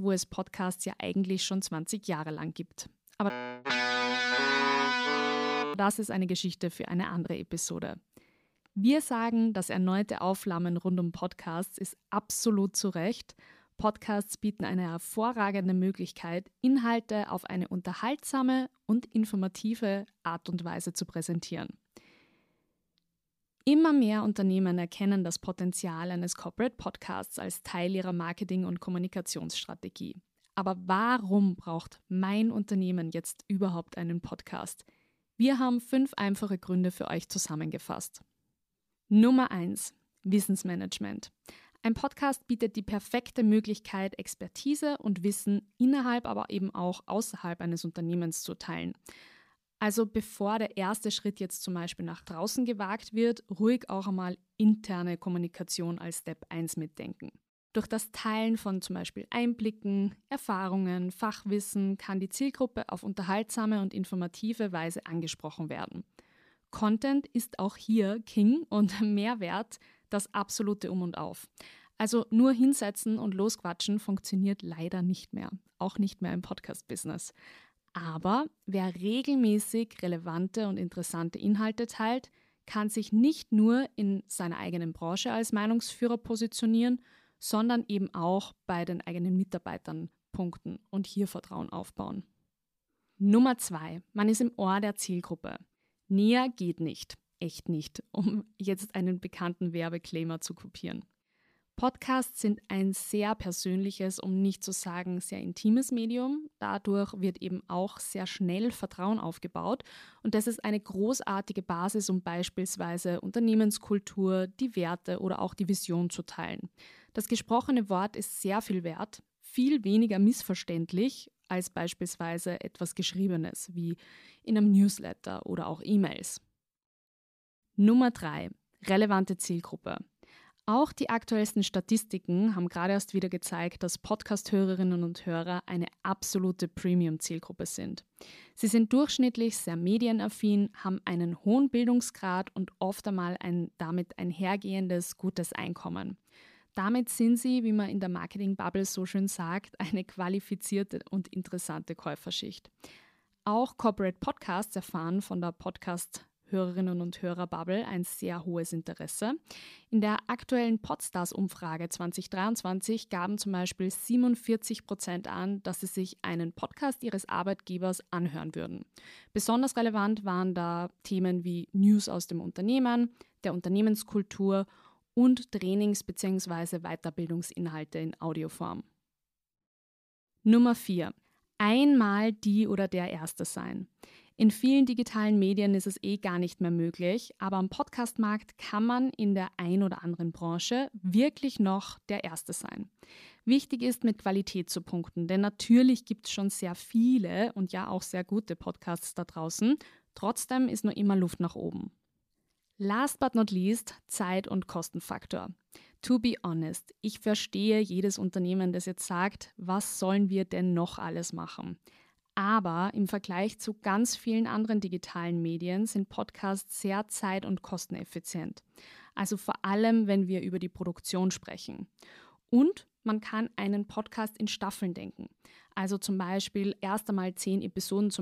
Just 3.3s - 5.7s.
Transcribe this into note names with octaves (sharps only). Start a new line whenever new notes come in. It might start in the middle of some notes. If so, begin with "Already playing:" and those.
Already playing: B2
C#3
B2 B3
B2
C#3
D3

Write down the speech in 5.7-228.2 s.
das ist eine Geschichte für eine andere Episode. Wir sagen, das erneute Aufflammen rund um Podcasts ist absolut zu Recht. Podcasts bieten eine hervorragende Möglichkeit, Inhalte auf eine unterhaltsame und informative Art und Weise zu präsentieren. Immer mehr Unternehmen erkennen das Potenzial eines Corporate Podcasts als Teil ihrer Marketing- und Kommunikationsstrategie. Aber warum braucht mein Unternehmen jetzt überhaupt einen Podcast? Wir haben fünf einfache Gründe für euch zusammengefasst. Nummer eins: Wissensmanagement. Ein Podcast bietet die perfekte Möglichkeit, Expertise und Wissen innerhalb, aber eben auch außerhalb eines Unternehmens zu teilen. Also bevor der erste Schritt jetzt zum Beispiel nach draußen gewagt wird, ruhig auch einmal interne Kommunikation als Step 1 mitdenken. Durch das Teilen von zum Beispiel Einblicken, Erfahrungen, Fachwissen kann die Zielgruppe auf unterhaltsame und informative Weise angesprochen werden. Content ist auch hier King und Mehrwert das absolute Um und Auf. Also nur hinsetzen und losquatschen funktioniert leider nicht mehr, auch nicht mehr im Podcast-Business. Aber wer regelmäßig relevante und interessante Inhalte teilt, kann sich nicht nur in seiner eigenen Branche als Meinungsführer positionieren, sondern eben auch bei den eigenen Mitarbeitern punkten und hier Vertrauen aufbauen. Nummer zwei, man ist im Ohr der Zielgruppe. Näher geht nicht, echt nicht, um jetzt einen bekannten Werbeclaimer zu kopieren. Podcasts sind ein sehr persönliches, um nicht zu sagen sehr intimes Medium. Dadurch wird eben auch sehr schnell Vertrauen aufgebaut. Und das ist eine großartige Basis, um beispielsweise Unternehmenskultur, die Werte oder auch die Vision zu teilen. Das gesprochene Wort ist sehr viel wert, viel weniger missverständlich als beispielsweise etwas Geschriebenes wie in einem Newsletter oder auch E-Mails. Nummer drei: Relevante Zielgruppe. Auch die aktuellsten Statistiken haben gerade erst wieder gezeigt, dass Podcast-Hörerinnen und Hörer eine absolute Premium-Zielgruppe sind. Sie sind durchschnittlich sehr medienaffin, haben einen hohen Bildungsgrad und oft einmal ein damit einhergehendes gutes Einkommen. Damit sind sie, wie man in der Marketing-Bubble so schön sagt, eine qualifizierte und interessante Käuferschicht. Auch Corporate Podcasts erfahren von der Podcast Hörerinnen und Hörerbubble ein sehr hohes Interesse. In der aktuellen Podstars-Umfrage 2023 gaben zum Beispiel 47 Prozent an, dass sie sich einen Podcast ihres Arbeitgebers anhören würden. Besonders relevant waren da Themen wie News aus dem Unternehmen, der Unternehmenskultur und Trainings- bzw. Weiterbildungsinhalte in Audioform. Nummer 4. Einmal die oder der Erste sein. In vielen digitalen Medien ist es eh gar nicht mehr möglich, aber am Podcastmarkt kann man in der ein oder anderen Branche wirklich noch der Erste sein. Wichtig ist, mit Qualität zu punkten, denn natürlich gibt es schon sehr viele und ja auch sehr gute Podcasts da draußen. Trotzdem ist nur immer Luft nach oben. Last but not least, Zeit- und Kostenfaktor. To be honest, ich verstehe jedes Unternehmen, das jetzt sagt, was sollen wir denn noch alles machen? Aber im Vergleich zu ganz vielen anderen digitalen Medien sind Podcasts sehr zeit- und kosteneffizient. Also vor allem, wenn wir über die Produktion sprechen. Und man kann einen Podcast in Staffeln denken. Also zum Beispiel erst einmal zehn Episoden zu